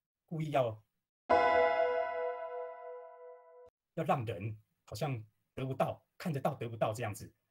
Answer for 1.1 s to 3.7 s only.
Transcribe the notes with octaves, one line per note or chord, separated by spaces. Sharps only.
B4 E5 F5 G#5